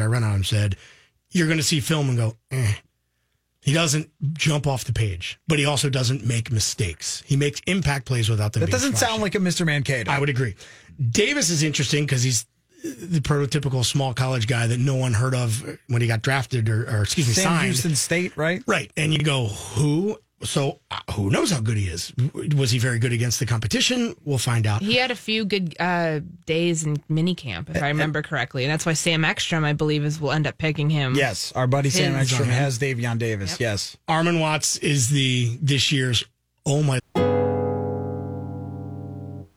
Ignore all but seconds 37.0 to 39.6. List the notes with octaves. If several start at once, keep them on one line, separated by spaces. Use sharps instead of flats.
G2 C#3 B3 G#4 G#5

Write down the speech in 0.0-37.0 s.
I run on him said you're going to see film and go, eh. He doesn't jump off the page, but he also doesn't make mistakes. He makes impact plays without them. That doesn't flashy. sound like a Mr. Mankato. I would agree. Davis is interesting because he's the prototypical small college guy that no one heard of when he got drafted or, or excuse me, Sam signed. Houston State, right? Right. And you go, who? So uh, who knows how good he is? Was he very good against the competition? We'll find out. He had a few good uh, days in minicamp, if I remember correctly, and that's why Sam Ekstrom, I believe, is will end up picking him. Yes, our buddy Sam Ekstrom has Davion Davis. Yes, Armon Watts is the this year's. Oh my